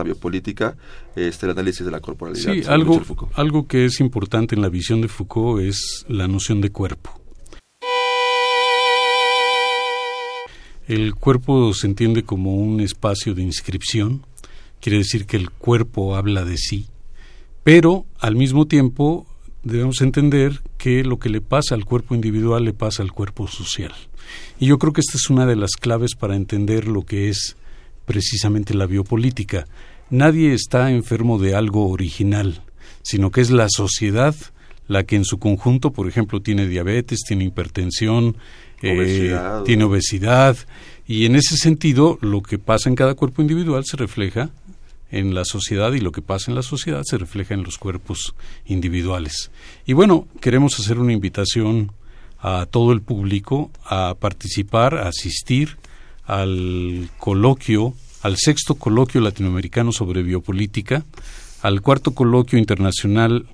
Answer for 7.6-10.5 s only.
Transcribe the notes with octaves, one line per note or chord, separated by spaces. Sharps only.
B4 G5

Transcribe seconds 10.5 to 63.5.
El cuerpo se entiende como un espacio de inscripción, quiere decir que el cuerpo habla de sí, pero al mismo tiempo debemos entender que lo que le pasa al cuerpo individual le pasa al cuerpo social. Y yo creo que esta es una de las claves para entender lo que es precisamente la biopolítica. Nadie está enfermo de algo original, sino que es la sociedad la que en su conjunto, por ejemplo, tiene diabetes, tiene hipertensión, eh, tiene obesidad, y en ese sentido lo que pasa en cada cuerpo individual se refleja en la sociedad y lo que pasa en la sociedad se refleja en los cuerpos individuales. Y bueno, queremos hacer una invitación a todo el público a participar, a asistir al coloquio, al sexto coloquio latinoamericano sobre biopolítica, al cuarto coloquio internacional